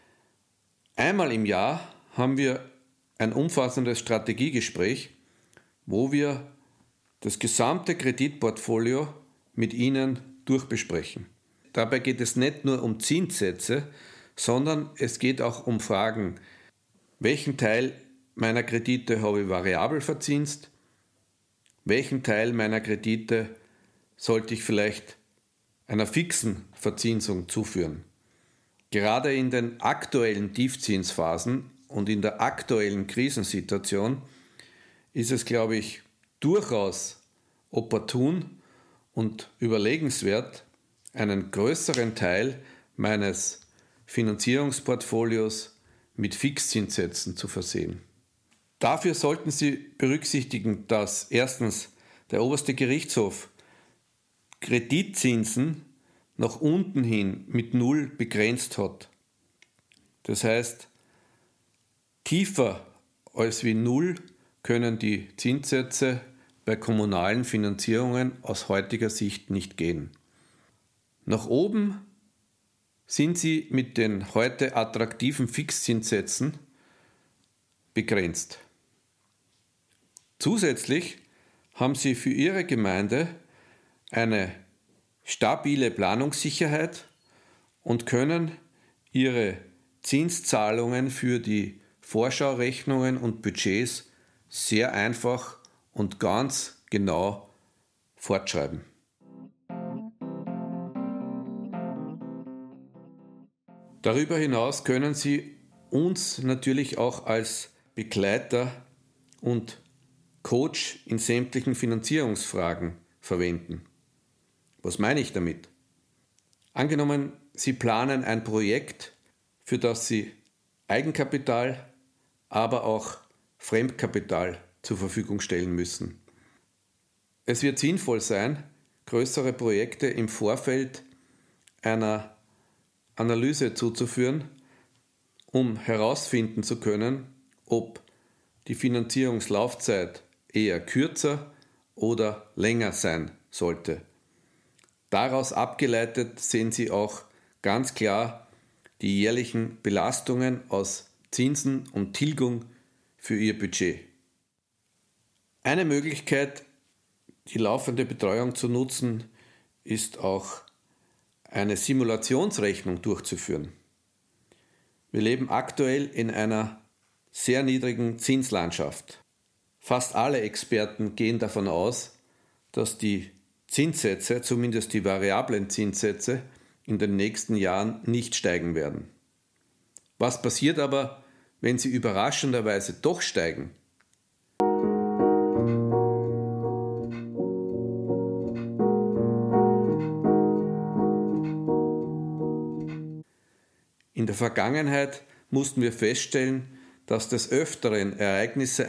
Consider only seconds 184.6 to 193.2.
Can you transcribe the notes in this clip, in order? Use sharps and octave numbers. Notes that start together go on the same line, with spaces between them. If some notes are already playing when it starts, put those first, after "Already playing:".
Already playing: G#3 D#4 F#4 A#4
G#3
D#4 F#4 A#4
A#2
A#3 F#4 A#4
A#2
A#3 F#4 A#4
A#2
F#3 C#4 A#4
A#2
F#3 C#4 A#4
A#2
G#3 F#4 A#4
A#2
G#3 F#4 A#4
D#3
G#3 D#4 F#4 A#4
D#3
G#3 D#4 F#4 A#4
D#3
A#3 D#4 F#4 A#4
D#3
A#3 D#4 F#4 A#4
D#3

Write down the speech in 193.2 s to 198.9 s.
In der Vergangenheit mussten wir feststellen, dass des Öfteren Ereignisse